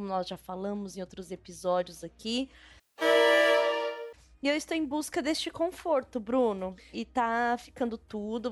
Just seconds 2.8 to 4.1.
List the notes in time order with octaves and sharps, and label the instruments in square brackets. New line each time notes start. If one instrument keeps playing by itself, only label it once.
[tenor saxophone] E4 [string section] A#4 [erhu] D5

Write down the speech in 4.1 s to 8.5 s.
E eu estou em busca deste conforto, Bruno. E tá ficando tudo.